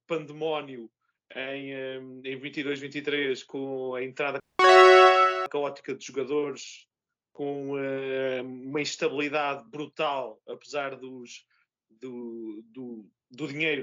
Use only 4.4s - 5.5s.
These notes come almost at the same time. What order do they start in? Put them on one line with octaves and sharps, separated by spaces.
F#4 C#5 E5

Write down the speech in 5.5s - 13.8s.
caótica de jogadores com uh, uma instabilidade brutal apesar dos, do, do, do dinheiro